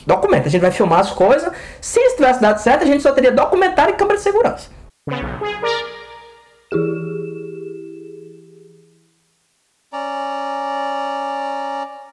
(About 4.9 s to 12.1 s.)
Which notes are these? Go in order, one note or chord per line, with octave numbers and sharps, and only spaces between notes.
C#3 B3
B1
G#4
A#4 D5 A#5
E3 E4 G4 G#4 E7
C#4 D5 A#5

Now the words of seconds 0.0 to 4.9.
Documento, a gente vai filmar as coisas. Se isso tivesse dado certo, a gente só teria documentário e câmera de segurança.